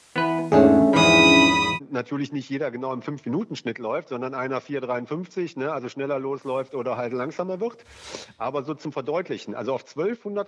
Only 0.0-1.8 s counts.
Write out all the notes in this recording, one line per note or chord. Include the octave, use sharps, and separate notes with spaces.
E3 B3 B4
E2 G#2 A3 C#4 D4 G#4
E2 G#2 E3 F3 B5 D#6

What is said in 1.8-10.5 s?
natürlich nicht jeder genau im 5-Minuten-Schnitt läuft, sondern einer 4,53, ne, also schneller losläuft oder halt langsamer wird. Aber so zum Verdeutlichen, also auf 1200